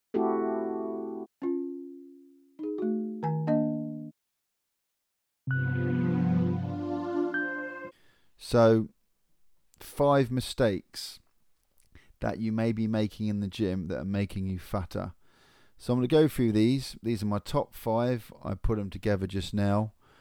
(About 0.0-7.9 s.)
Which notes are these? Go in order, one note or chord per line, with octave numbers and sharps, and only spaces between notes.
A3 C4 E4 F#4 G4 A4
C#4 F4
D#4 G#4
A3 F#4
D#3 G#5
A#3 D4 D#5
G2 C3 F3 B3 F#6
D4 F4
C5 G6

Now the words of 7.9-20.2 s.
So, five mistakes that you may be making in the gym that are making you fatter. So, I'm going to go through these. These are my top five. I put them together just now,